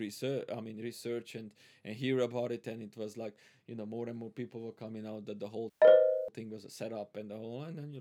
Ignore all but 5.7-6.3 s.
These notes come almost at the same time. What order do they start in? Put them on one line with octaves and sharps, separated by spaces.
D#5 B4 C5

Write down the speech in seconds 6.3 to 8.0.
thing was a setup and the whole, and then you're